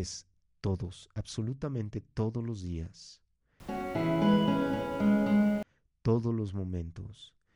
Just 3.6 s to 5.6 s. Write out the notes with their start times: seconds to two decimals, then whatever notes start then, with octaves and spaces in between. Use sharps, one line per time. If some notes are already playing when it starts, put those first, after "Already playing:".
3.68 C#4 F#4
3.95 E3 E4 G#4
4.21 G#3 G#4 B4
4.48 C#4
4.73 C#4
5.00 G#3
5.26 G#3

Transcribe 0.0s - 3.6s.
es todos, absolutamente todos los días,